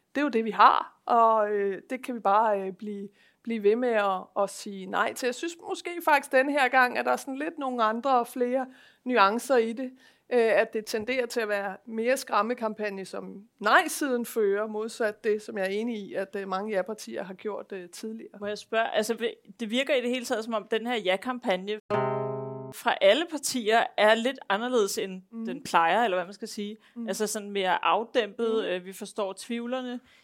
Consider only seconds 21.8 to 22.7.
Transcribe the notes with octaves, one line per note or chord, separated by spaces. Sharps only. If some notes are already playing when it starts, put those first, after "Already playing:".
C3 G#3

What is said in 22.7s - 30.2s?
fra alle partier er lidt anderledes end mm. den plejer, eller hvad man skal sige. Mm. Altså sådan mere afdæmpet, mm. øh, vi forstår tvivlerne.